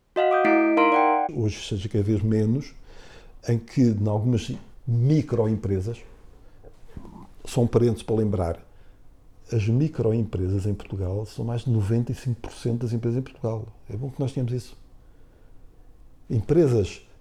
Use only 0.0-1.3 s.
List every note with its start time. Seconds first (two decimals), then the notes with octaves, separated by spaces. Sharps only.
0.16 F#4 D#5 F5 F#5
0.31 D6 D#6 G6
0.45 A3 E4 D#5 B6 C7 D7
0.77 D#4 A#4 F5 A#5 C6 D7
0.92 D5 F#5 G5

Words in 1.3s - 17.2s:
hoje seja cada vez menos, em que em algumas microempresas, só um parênteses para lembrar, as microempresas em Portugal são mais de 95% das empresas em Portugal. É bom que nós tenhamos isso. Empresas,